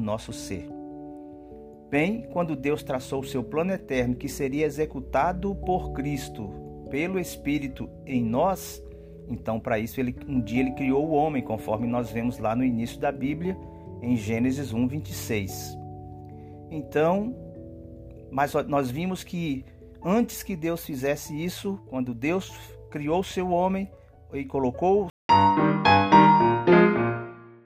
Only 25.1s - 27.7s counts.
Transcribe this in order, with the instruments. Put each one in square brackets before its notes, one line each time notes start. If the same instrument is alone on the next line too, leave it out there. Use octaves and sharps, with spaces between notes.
[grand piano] G2 A#5
D#3 G3
G2 G#5
D#3 G3 A#5
A#2
F3 G#3
A#2